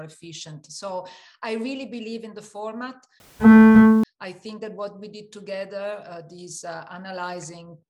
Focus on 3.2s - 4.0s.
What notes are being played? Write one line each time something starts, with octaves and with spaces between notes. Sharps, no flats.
A3